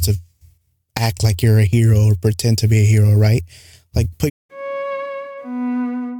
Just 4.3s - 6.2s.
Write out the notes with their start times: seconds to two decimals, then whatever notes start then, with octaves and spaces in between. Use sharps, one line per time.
4.54 C#5
5.42 B3